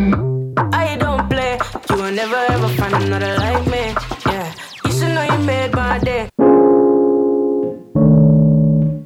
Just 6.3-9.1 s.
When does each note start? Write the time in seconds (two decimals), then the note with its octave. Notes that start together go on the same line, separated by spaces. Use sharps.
6.39 A#3 C#4 D4 F4 G#4 C5
7.95 C2 D#3 A3 D4 C#5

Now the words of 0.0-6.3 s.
I don't play. You will never ever find another like me. Yeah. You know you made my day.